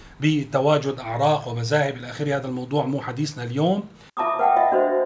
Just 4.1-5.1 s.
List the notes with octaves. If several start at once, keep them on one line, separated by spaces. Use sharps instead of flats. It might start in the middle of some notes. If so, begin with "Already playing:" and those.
F4 E5 A5 A#5 D6 D#6
B4 F#5 G5 A5
F4 D#5 E5
D4 F#4 C5